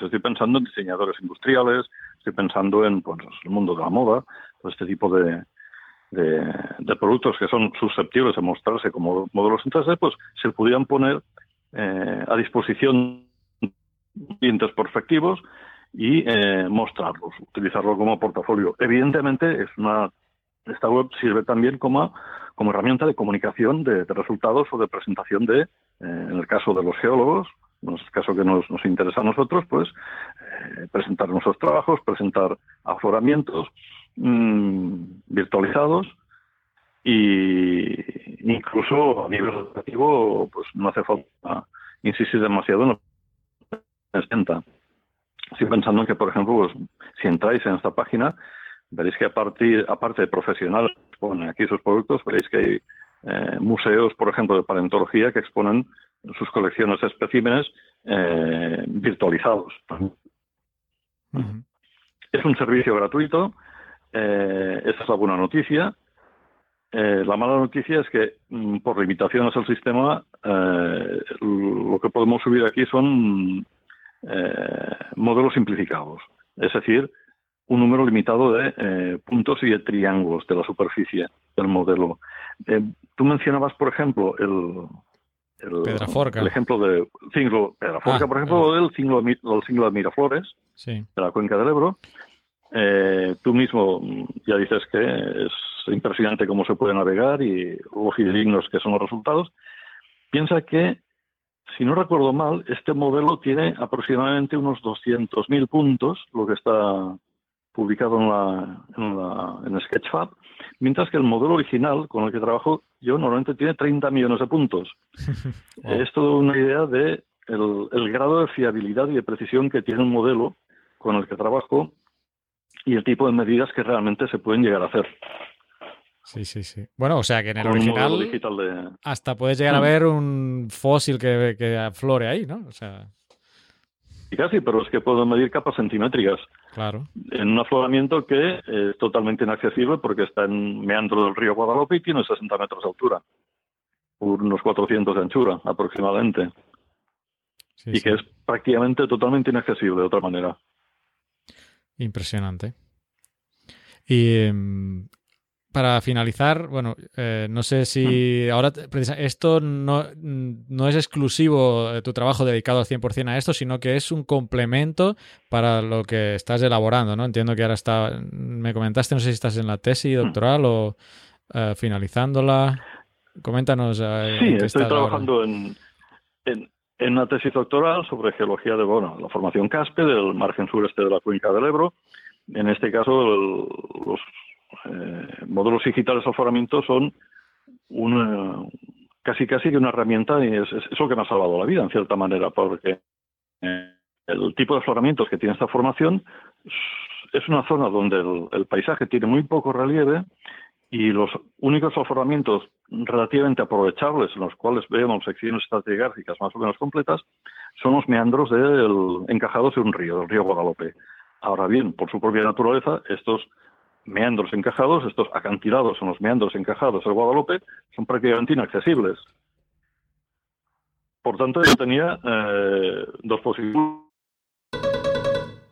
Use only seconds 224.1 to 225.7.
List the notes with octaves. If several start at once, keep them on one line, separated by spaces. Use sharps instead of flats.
B4
C#5
B4
C#5
B4
C#5
B4